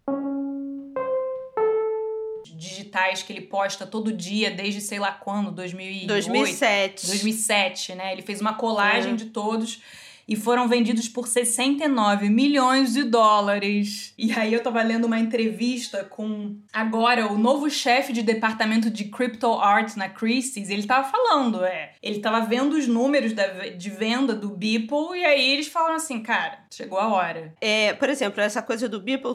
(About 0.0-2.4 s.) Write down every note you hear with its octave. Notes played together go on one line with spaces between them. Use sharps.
C#4
C5
A4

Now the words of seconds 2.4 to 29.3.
digitais que ele posta todo dia, desde sei lá quando, 2008, 2007. 2007, né? Ele fez uma colagem é. de todos e foram vendidos por 69 milhões de dólares. E aí eu tava lendo uma entrevista com agora o novo chefe de departamento de crypto art na Christie's, ele tava falando, é, ele tava vendo os números da, de venda do Beeple e aí eles falaram assim, cara, chegou a hora. É, por exemplo, essa coisa do Beeple,